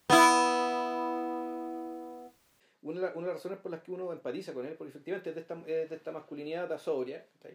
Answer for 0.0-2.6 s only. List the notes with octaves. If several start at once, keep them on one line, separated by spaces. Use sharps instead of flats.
B3 E4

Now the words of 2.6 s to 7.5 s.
una, una de las razones por las que uno empatiza con él, porque efectivamente es de esta, es de esta masculinidad sobria,